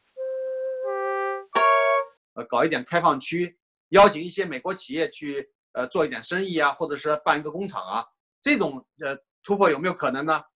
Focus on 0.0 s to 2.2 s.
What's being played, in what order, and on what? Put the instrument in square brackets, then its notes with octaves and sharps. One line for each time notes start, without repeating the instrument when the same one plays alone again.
[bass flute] C5
[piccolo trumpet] G4
[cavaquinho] A#4 C#5 [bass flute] E5 [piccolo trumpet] C#6